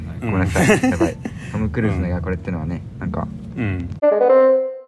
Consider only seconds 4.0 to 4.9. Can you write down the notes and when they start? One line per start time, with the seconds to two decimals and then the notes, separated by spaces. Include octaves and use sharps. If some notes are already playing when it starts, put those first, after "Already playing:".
4.02 D4
4.11 G#3
4.20 B3
4.29 C4